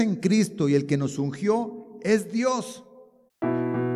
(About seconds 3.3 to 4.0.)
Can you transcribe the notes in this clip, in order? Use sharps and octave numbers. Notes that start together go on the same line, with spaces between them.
B2 E4
B2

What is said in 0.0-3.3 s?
en Cristo y el que nos ungió es Dios,